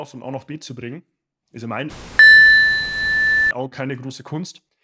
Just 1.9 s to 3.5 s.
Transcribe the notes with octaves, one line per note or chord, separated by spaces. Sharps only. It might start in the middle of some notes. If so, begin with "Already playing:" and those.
A6